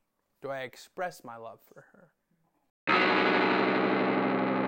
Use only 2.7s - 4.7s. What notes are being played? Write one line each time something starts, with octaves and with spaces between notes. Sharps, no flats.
C2 F#3